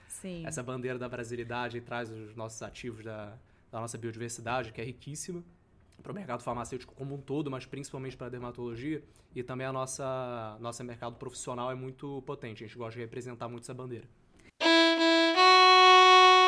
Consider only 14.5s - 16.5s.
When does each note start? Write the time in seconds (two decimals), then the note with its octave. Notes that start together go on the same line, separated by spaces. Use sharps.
14.61 E4
14.99 E4
15.36 F#4